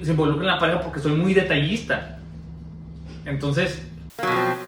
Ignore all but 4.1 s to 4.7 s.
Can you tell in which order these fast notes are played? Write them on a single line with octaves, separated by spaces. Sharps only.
A#3 F#3 B2 F3 C4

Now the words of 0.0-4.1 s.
se involucra en la pareja porque soy muy detallista. Entonces,